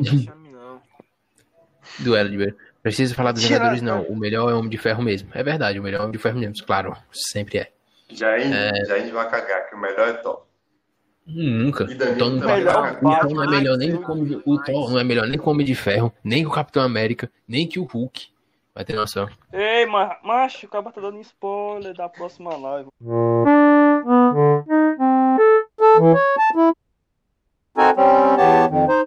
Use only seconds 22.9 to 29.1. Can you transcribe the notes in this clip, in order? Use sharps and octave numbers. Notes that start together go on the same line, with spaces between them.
A#2
D4
B3
D3
D#4
C4
A4
A4
E3
C#5
A5
E4
C4 D#4 F#4 A4 A#4 G#5
G3 C4 C#4
E2 B3 G4 C#5 A5
F2 D#3
D#4 C5